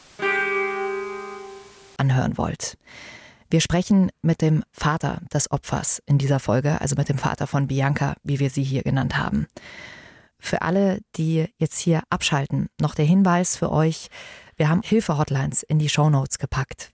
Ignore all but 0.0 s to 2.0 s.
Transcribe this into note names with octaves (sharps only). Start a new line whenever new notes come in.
G#3 G4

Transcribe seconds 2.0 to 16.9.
anhören wollt. Wir sprechen mit dem Vater des Opfers in dieser Folge, also mit dem Vater von Bianca, wie wir sie hier genannt haben. Für alle, die jetzt hier abschalten, noch der Hinweis für euch, wir haben Hilfe-Hotlines in die Shownotes gepackt.